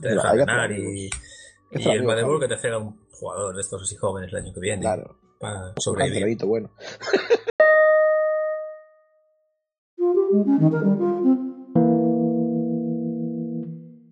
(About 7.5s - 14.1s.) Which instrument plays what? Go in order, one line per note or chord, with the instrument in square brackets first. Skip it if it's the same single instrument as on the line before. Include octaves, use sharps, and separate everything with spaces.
[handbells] D#5
[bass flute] F4
G4
G#3
C#4
D#3
A#4
G3
F4
C4
[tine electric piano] E3 A#3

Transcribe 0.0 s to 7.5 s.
te deja ganar y, y el Magdeburg que te ceda un jugador de estos así jóvenes el año que viene Claro, para un sobrevivir bueno.